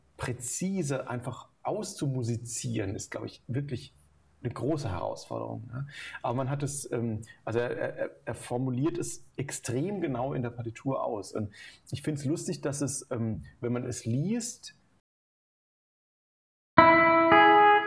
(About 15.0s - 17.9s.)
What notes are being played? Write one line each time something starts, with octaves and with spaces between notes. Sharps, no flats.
E4
G#4